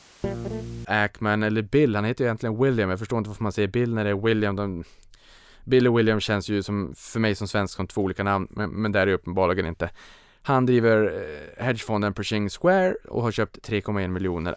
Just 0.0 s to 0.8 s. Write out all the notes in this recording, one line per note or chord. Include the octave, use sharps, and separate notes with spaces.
A#1 A#2 G3
G3
A3